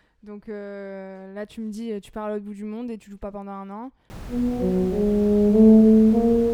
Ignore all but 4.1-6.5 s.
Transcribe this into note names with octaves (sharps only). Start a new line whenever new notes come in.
B3
F#3
G#3
A3
A3
A#3